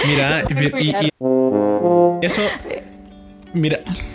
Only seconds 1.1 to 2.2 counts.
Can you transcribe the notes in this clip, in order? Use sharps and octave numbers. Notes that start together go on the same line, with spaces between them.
C3
G#2
F3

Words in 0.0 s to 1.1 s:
Mira, Lo pueden y, y- y googlear.